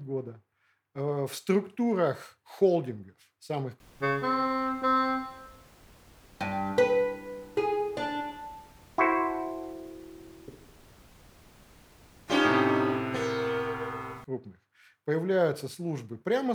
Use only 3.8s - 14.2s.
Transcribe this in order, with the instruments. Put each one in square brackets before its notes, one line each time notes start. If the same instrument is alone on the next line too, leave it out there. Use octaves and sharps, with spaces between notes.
[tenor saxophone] C#3
C4
C4
[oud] G2
B4
G#4
D4
[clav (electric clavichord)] E4 F#4 A4 C5
[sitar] B3 C#4 G4 [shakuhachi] D#4 [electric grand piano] F4
[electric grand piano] A2 C3
[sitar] B3 [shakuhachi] A#4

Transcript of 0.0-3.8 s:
года, э, в структурах холдингов, самых